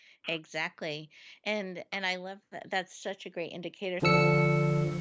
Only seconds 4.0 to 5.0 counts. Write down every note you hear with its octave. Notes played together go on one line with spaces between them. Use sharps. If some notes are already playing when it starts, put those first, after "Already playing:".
D3 F3 D4 E6 C#7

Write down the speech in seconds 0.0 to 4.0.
exactly, and and I love that. That's such a great indicator.